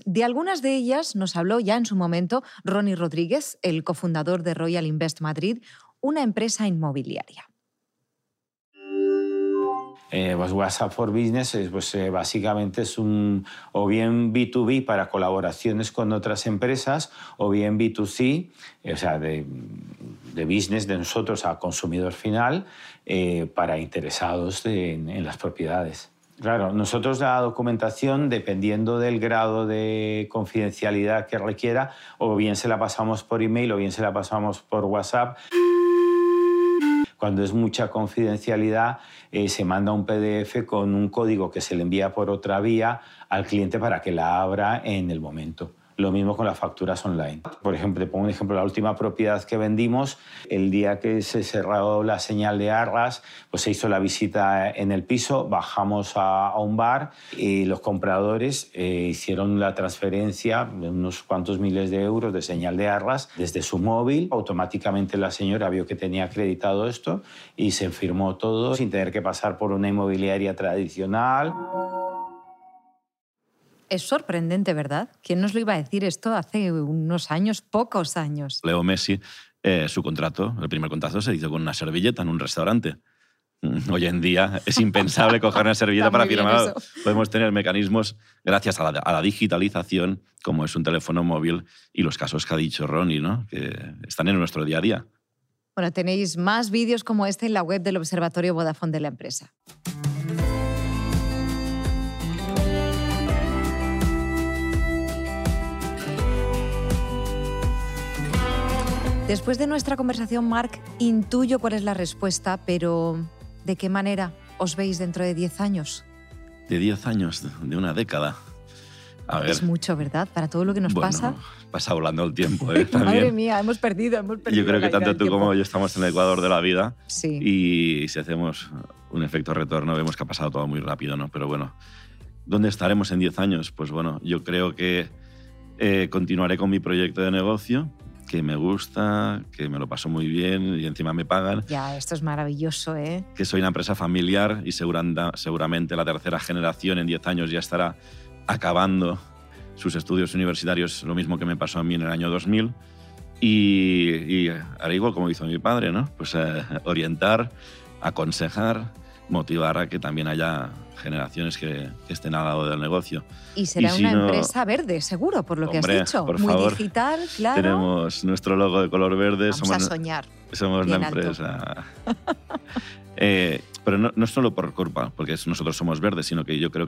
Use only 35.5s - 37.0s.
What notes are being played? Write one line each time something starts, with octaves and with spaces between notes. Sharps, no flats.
F4
D4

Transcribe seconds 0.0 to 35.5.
De algunas de ellas nos habló ya en su momento Ronnie Rodríguez, el cofundador de Royal Invest Madrid, una empresa inmobiliaria. Eh, pues WhatsApp for Business pues, eh, básicamente es un o bien B2B para colaboraciones con otras empresas o bien B2C, o sea, de, de business de nosotros a consumidor final eh, para interesados en las propiedades. Claro, nosotros la documentación, dependiendo del grado de confidencialidad que requiera, o bien se la pasamos por email o bien se la pasamos por WhatsApp.